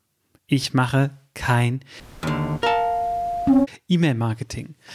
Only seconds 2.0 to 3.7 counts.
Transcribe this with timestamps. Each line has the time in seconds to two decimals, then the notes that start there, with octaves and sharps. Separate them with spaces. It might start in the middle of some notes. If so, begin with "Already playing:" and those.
2.23 D#2 D3
2.63 A#4 F5 A5
3.47 C4 C#4